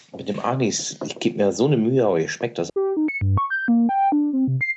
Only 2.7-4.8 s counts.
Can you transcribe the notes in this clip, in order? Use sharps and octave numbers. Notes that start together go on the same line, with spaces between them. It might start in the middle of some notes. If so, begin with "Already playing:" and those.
G4
D#4
C#7
G2
C#6
G6
A#3
G5
D4
C4
C3
C7